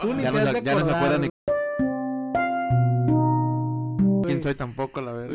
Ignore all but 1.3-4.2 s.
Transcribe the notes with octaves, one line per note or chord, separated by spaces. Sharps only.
D5
C4
F5
B2
D#4
G3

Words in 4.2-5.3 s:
quién soy tampoco, la verga.